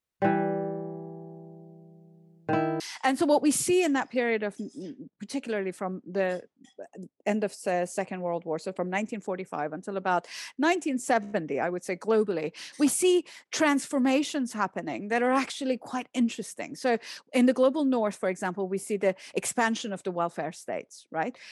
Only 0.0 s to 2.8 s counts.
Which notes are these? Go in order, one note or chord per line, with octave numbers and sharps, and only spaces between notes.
E3 G3
D#3 E4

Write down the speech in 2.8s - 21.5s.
And so what we see in that period of mm, mm, particularly from the uh, end of the Second World War, so from 1945 until about 1970, I would say globally, we see transformations happening that are actually quite interesting. So in the global north, for example, we see the expansion of the welfare states, right?